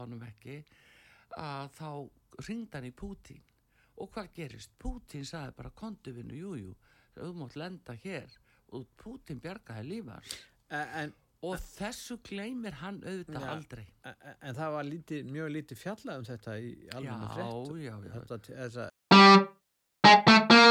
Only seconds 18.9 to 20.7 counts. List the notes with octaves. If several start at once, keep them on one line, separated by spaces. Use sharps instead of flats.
G3
G#3
A3
A#3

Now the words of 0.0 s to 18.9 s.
honum ekki að þá ringd hann í Pútín og hvað gerist? Pútín sagði bara kontuvinu, jújú, þú mátt lenda hér. Og Pútín bjargaði lífans En, og þessu gleymir hann auðvitað Já. aldrei. en, en það var lítið, mjög lítið fjallað um þetta í alveg þessa,